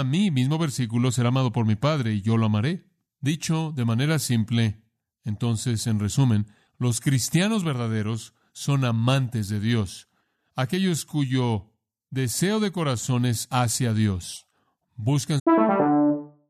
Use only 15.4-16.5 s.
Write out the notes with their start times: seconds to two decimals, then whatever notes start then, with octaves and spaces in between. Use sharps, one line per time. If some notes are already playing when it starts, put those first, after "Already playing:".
15.47 E4
15.58 A3
15.69 G3
15.80 D3